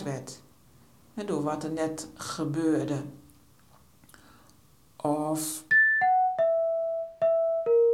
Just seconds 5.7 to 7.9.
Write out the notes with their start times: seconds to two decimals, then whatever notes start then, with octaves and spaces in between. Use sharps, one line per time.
5.71 A6
6.01 F#5
6.39 E5
7.22 E5
7.66 A#4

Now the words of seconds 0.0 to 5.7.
werd. Door wat er net gebeurde. Of